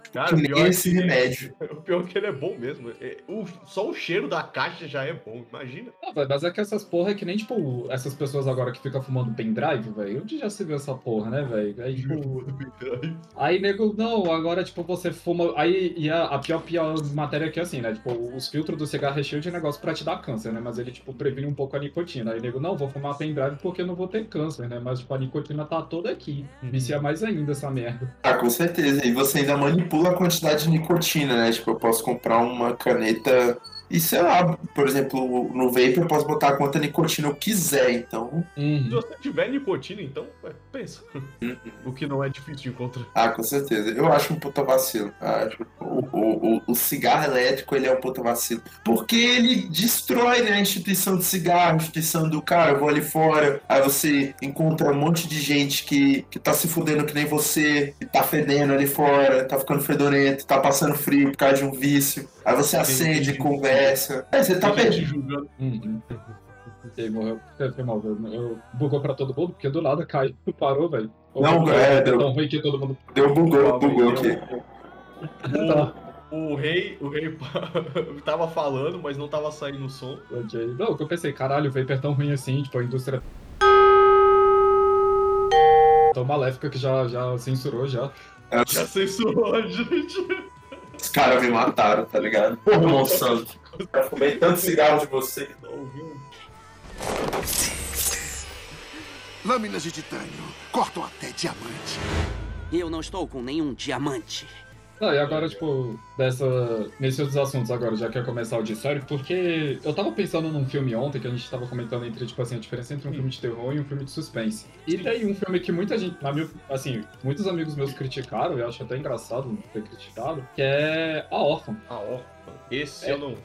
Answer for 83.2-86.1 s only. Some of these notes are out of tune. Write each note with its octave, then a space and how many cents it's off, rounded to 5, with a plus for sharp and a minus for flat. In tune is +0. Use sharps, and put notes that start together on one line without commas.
G4 +0 G#5 +0 D#6 +25
A#4 +0 G5 +0